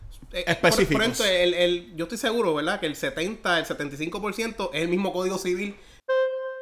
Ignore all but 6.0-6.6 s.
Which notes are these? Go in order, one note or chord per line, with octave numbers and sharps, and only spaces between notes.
C5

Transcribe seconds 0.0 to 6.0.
eh, específicos. Por, ejemplo, el, el, yo estoy seguro, ¿verdad? Que el 70, el 75% es el mismo código civil